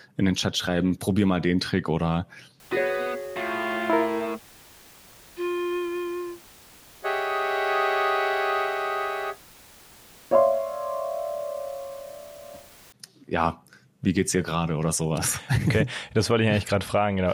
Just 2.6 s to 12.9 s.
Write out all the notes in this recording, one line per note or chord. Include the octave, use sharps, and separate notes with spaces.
B3 F#4 G#4 C#5
A2 F4
E4 A#4
F4
G4 G#4 C#5 D#5 E5 F#5
C#5 D5 E5 F5 C6